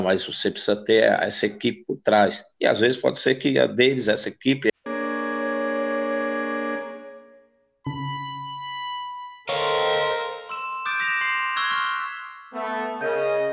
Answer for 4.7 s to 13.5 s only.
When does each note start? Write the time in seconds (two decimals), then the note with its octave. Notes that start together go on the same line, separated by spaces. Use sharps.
4.86 A#3 D4 G#4 C#5
7.87 C#3 B5
9.49 A4 A#4 C5 C#5 D#5 F5
10.49 C6 E6 E7
10.85 D6 D#6 F#6 G6 A6 D7
11.00 D#6 A#6 B6 E7 F7
11.21 C6 C7
11.56 C6 C#6 E6 F#6 G#6
11.71 F6 B6 G7
12.53 A3 B3
13.01 C#3 G#4 A#4 D#5 G6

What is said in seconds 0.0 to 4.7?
mas você precisa ter essa equipe por trás. E às vezes pode ser que a deles, essa equipe